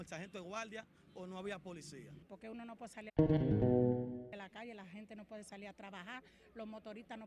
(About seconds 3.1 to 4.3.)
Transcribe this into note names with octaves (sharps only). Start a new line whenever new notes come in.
D#3
D#3
C3
G#2
B2